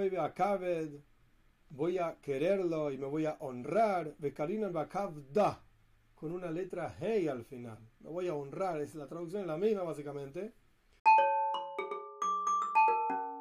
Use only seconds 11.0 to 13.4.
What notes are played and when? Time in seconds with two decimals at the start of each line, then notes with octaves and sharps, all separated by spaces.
11.06 A5
11.18 C#5
11.54 C6
11.79 G#4
11.91 G#4
12.22 D6
12.47 D6
12.62 E6
12.75 A5
12.88 A#4
13.10 C#4